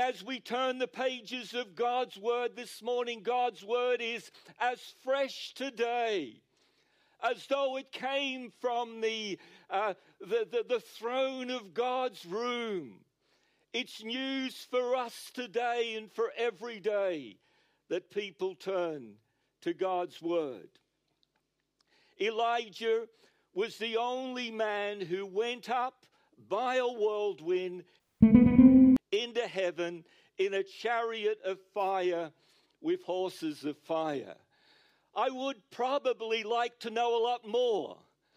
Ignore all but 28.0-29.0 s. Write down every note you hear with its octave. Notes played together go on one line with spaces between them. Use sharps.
A3
B3
B3
C4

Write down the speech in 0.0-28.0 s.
as we turn the pages of God's Word this morning, God's Word is as fresh today as though it came from the, uh, the, the, the throne of God's room. It's news for us today and for every day that people turn to God's Word. Elijah was the only man who went up by a whirlwind